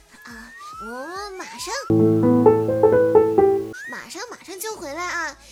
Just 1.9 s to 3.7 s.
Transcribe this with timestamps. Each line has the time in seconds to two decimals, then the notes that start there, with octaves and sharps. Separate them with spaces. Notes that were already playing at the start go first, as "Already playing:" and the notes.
Already playing: A2 E3
1.99 A3
2.23 B3
2.46 A4
2.68 C5
2.83 A4
2.92 B4
3.15 A4
3.38 G4